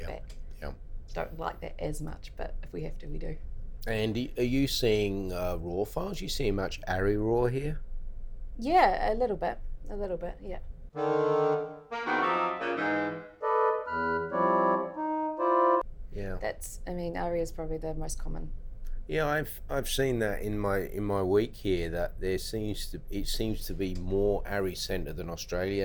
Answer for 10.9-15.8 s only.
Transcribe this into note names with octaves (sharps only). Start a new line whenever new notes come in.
D3 D#3
A#3
E2 D#3 B3 C4 F#4
F3 F#3 C4 D#4 D5 E5
A#2 C#3
G#2 E3
A4 B4 D5 D#5
E2 B5 F6 F#6
F3 G3 C4 E4 C#5 D5
D#4
E4 F4 C5 D5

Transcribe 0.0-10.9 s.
it back. Yeah. Don't like that as much, but if we have to, we do. And are you seeing uh, raw files? You seeing much ARRI raw here? Yeah, a little bit, a little bit. Yeah,